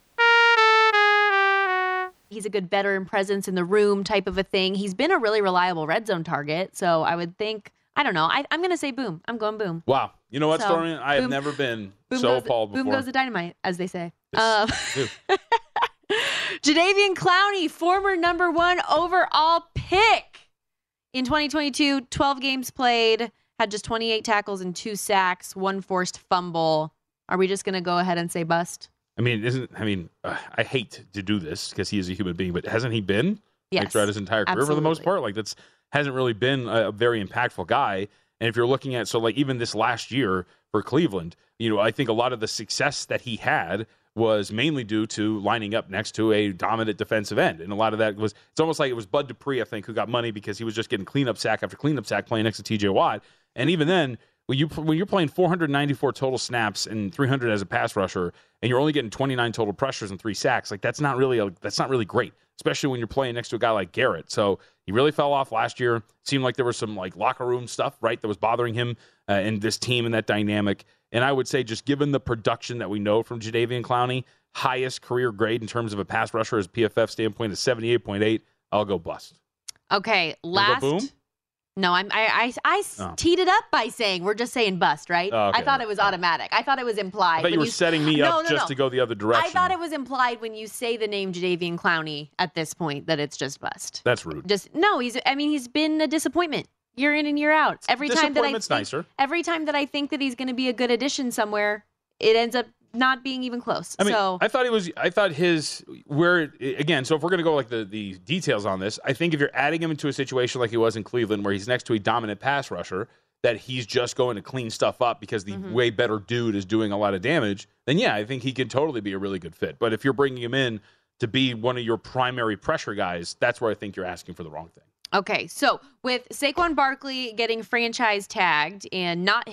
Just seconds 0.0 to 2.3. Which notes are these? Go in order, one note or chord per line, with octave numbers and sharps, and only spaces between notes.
A#4
A4
G#4
G4
F#4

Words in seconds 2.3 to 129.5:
He's a good veteran presence in the room type of a thing. He's been a really reliable red zone target. So I would think, I don't know. I, I'm going to say boom. I'm going boom. Wow, you know what, So, Stormy? I have never been Boom so goes, appalled boom goes the dynamite, as they say. Um, Jadeveon Clowney, former number one overall pick in 2022, 12 games played, had just 28 tackles and two sacks, one forced fumble. Are we just going to go ahead and say bust? I mean, isn't I mean, uh, I hate to do this because he is a human being, but hasn't he been Yes. like throughout his entire career for the most part? Like that's hasn't really been a very impactful guy. And if you're looking at so like even this last year for Cleveland, you know, I think a lot of the success that he had was mainly due to lining up next to a dominant defensive end. And a lot of that was it's almost like it was Bud Dupree, I think, who got money because he was just getting cleanup sack after cleanup sack playing next to TJ Watt. And even then, when you when you're playing 494 total snaps and 300 as a pass rusher, and you're only getting 29 total pressures and three sacks, like that's not really a, that's not really great, especially when you're playing next to a guy like Garrett. So he really fell off last year. Seemed like there was some like locker room stuff, right, that was bothering him uh, and this team and that dynamic. And I would say, just given the production that we know from Jadeveon Clowney, highest career grade in terms of a pass rusher as PFF standpoint is 78.8. I'll go bust. Okay, last. boom? No, I'm I I, I s- Oh. teed it up by saying we're just saying bust, right? Oh, okay. I thought it was automatic. I thought it was implied. I thought you were s- setting me No, up no, just no. to go the other direction. I thought it was implied when you say the name Jadeveon Clowney at this point that it's just bust. That's rude. Just no, he's. I mean, he's been a disappointment year in and year out. Every time that I think, nicer. every time that I think that he's going to be a good addition somewhere, it ends up not being even close. I mean, so I thought he was. I thought his where again. So if we're gonna go like the the details on this, I think if you're adding him into a situation like he was in Cleveland, where he's next to a dominant pass rusher, that he's just going to clean stuff up because the Mm-hmm. way better dude is doing a lot of damage, then yeah, I think he can totally be a really good fit. But if you're bringing him in to be one of your primary pressure guys, that's where I think you're asking for the wrong thing. Okay, so with Saquon Barkley getting franchise tagged and not mm.